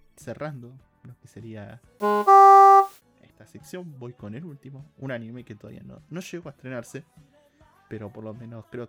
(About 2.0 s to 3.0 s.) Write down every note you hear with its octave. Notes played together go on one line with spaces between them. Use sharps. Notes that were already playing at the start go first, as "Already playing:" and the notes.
G#3
G4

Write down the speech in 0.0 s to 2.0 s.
cerrando lo que sería